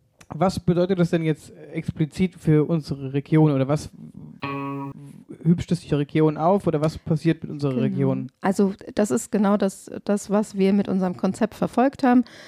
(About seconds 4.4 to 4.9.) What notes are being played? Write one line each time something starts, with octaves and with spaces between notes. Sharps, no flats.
C#3